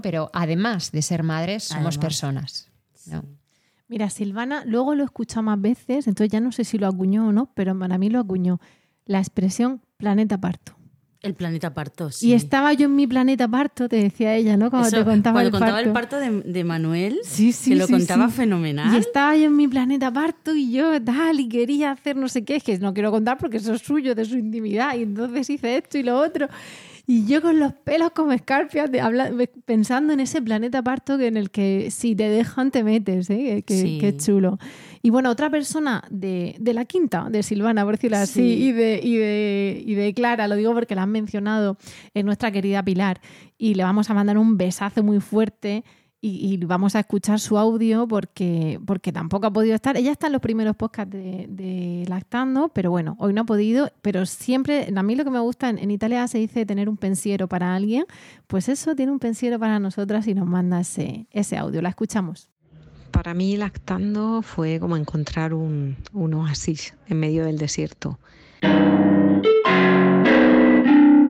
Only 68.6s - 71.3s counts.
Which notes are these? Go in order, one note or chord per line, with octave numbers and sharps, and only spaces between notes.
G2 E3 D#4
A4
C#3 F#3 C4 F#4 E5 C6
B3 D#4 E4 A4 C5 C#5
C4 D4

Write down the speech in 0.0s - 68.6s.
Pero además de ser madres, somos personas. Mira, Silvana, luego lo he escuchado más veces, entonces ya no sé si lo acuñó o no, pero para mí lo acuñó. La expresión planeta parto. El planeta parto, sí. Y estaba yo en mi planeta parto, te decía ella, ¿no? Cuando Eso, te contaba cuando el contaba parto. el parto de, de Manuel, Sí, sí, que lo sí, contaba sí. fenomenal. Y estaba yo en mi planeta parto y yo tal, y quería hacer no sé qué, es que no quiero contar porque eso es suyo, de su intimidad, y entonces hice esto y lo otro. Y yo con los pelos como escarpias, de- habla- pensando en ese planeta parto que en el que si te dejan te metes, ¿eh? que, Sí. que chulo. Y bueno, otra persona de, de la quinta, de Silvana, por decirlo así, Sí. y de, y, de, y de Clara, lo digo porque la han mencionado, es nuestra querida Pilar, y le vamos a mandar un besazo muy fuerte y, vamos a escuchar su audio porque, porque tampoco ha podido estar. Ella está en los primeros podcasts de, Lactando, pero bueno, hoy no ha podido. Pero siempre, a mí lo que me gusta, en, en Italia se dice tener un pensiero para alguien, pues eso tiene un pensiero para nosotras y nos manda ese, ese audio. La escuchamos. Para mí lactando fue como encontrar un, un oasis en medio del desierto.